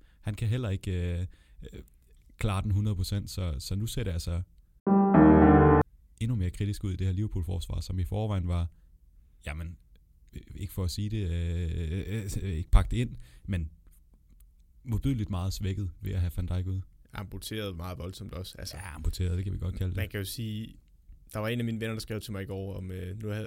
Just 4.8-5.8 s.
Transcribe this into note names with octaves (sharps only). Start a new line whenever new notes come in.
G3
D#2
D3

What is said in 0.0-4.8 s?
Han kan heller ikke øh, øh klare den 100%, så, så nu ser det altså